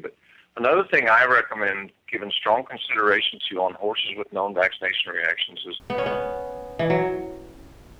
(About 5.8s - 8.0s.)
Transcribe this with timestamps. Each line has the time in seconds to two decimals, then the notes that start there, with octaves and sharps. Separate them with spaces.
5.90 B3
5.98 C#4
6.06 B3
6.79 E3
6.90 F#3